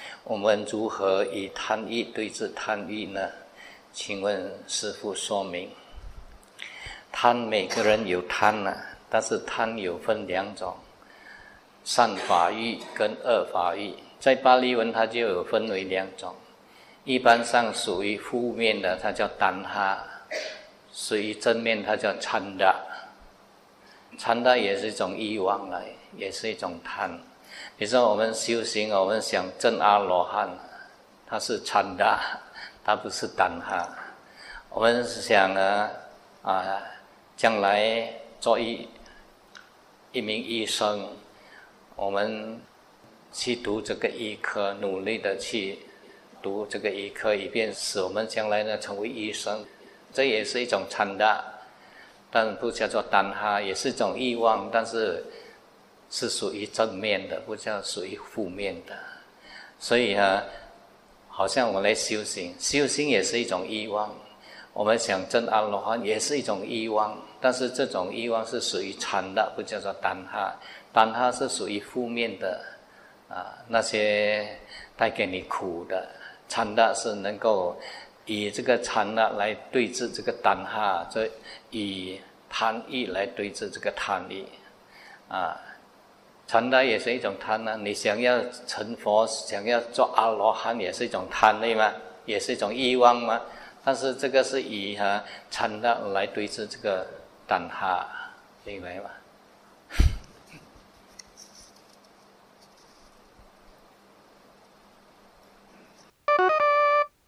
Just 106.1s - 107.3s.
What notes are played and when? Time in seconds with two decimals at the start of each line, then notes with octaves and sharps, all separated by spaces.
106.28 D5
106.39 F#4
106.49 D#5
106.60 D5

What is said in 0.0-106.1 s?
我们如何与贪欲对治贪欲呢？请问师父说明。贪每个人有贪呢，但是贪有分两种：善法欲跟恶法欲。在巴利文，它就有分为两种。一般上属于负面的，它叫单哈；属于正面，它叫参达。参达也是一种欲望来，也是一种贪。比如说我们修行，我们想证阿罗汉，它是禅达，它不是单哈。我们是想呢，啊，将来做一一名医生，我们去读这个医科，努力的去。读这个医科，以便使我们将来呢成为医生，这也是一种参大，但不叫做单哈，也是一种欲望，但是是属于正面的，不叫属于负面的。所以啊，好像我来修行，修行也是一种欲望。我们想证阿罗汉也是一种欲望，但是这种欲望是属于参的，不叫做单哈。单哈是属于负面的啊，那些带给你苦的。禅的是能够以这个禅的来对治这个单哈，这以贪欲来对治这个贪欲啊。禅的也是一种贪呢。你想要成佛，想要做阿罗汉，也是一种贪对吗？也是一种欲望吗？但是这个是以哈禅的来对治这个胆哈，明白吗？